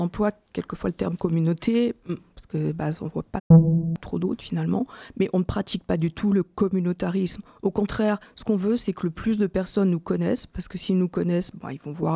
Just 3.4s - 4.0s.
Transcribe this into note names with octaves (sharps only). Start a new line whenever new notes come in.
E3